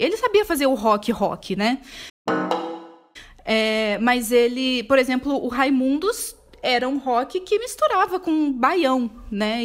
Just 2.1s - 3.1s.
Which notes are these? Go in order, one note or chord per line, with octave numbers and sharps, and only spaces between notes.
D#3 F#3 A3 C4 D#4
E3